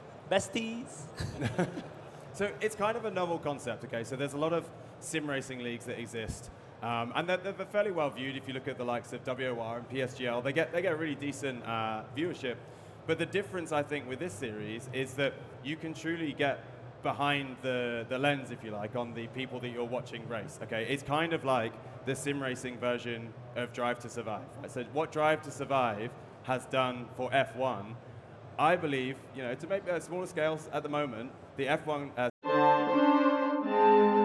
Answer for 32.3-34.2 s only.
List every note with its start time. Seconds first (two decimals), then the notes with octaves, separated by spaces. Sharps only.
32.44 D3 D4 C5 A5
32.85 C#4 D4 C5
33.63 G#3 C4 A5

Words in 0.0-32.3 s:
besties. So it's kind of a novel concept, okay? So there's a lot of sim racing leagues that exist. Um, and they're, they're fairly well viewed if you look at the likes of WOR and PSGL. They get, they get really decent uh, viewership. But the difference, I think, with this series is that you can truly get behind the, the lens, if you like, on the people that you're watching race. Okay, it's kind of like the sim racing version of Drive to Survive. Right? So what Drive to Survive has done for F1 I believe, you know, to make uh, smaller scales at the moment, the F1, uh,